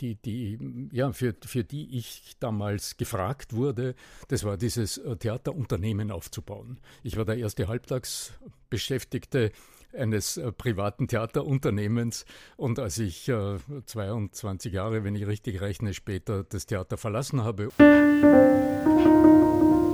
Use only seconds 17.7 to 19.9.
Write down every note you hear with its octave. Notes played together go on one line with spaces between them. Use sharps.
D4
D4
C4
D#4
F4
D#4
F4
D#4
F4
D#4
F4
D#4
F4